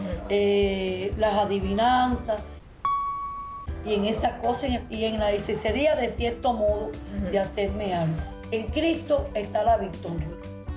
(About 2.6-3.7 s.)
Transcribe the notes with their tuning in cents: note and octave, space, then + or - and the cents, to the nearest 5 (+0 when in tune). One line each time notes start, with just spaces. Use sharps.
C#6 +20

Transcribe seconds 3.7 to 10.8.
y en esas cosas y en la hechicería de cierto modo de hacerme algo. En Cristo está la victoria.